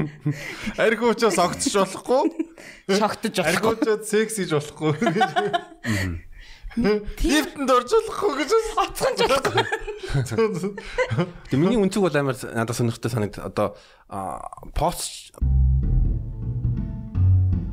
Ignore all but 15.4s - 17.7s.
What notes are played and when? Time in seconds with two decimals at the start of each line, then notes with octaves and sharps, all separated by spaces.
15.41 C2
15.83 E1
16.05 A2
16.42 B1
16.64 A#2
16.77 A3
17.15 F#2
17.53 F3